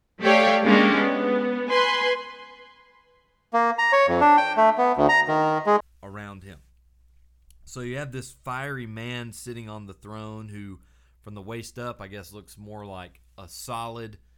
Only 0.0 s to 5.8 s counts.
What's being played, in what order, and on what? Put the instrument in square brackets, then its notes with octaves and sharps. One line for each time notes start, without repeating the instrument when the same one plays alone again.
[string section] A3 G4 C#5 D5 F5 G5
G#3 A#3 C#4 D4 G4
B3
B4 G#5 C6
[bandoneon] A#3
A#5
C#5
F2
D4
G5
A3
B3
D2
A#5
D#3
G#3